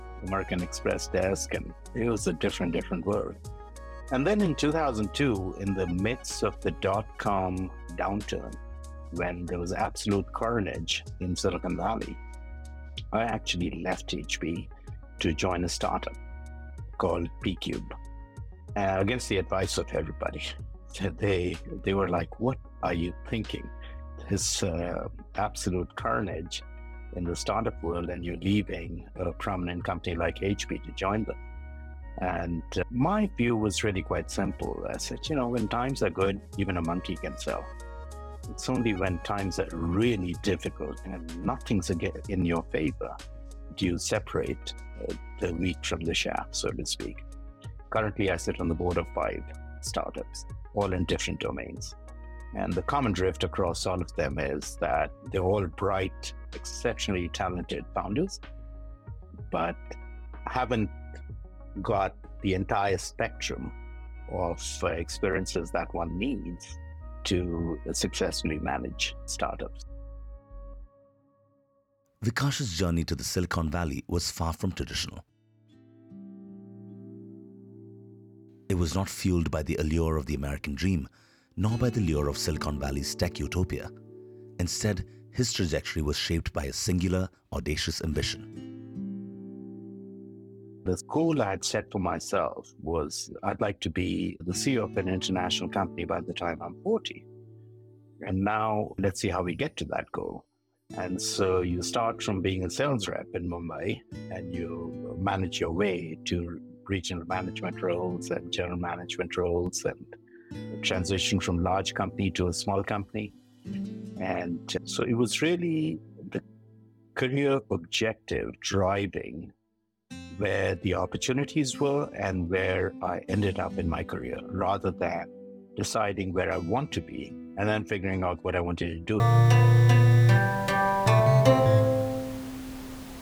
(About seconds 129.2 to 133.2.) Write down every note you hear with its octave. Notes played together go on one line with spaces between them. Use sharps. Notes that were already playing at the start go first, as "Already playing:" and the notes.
Already playing: A#2 D3 A#3
B3
B3
G3
G3
A#2 A3
C3
B2 C4
A2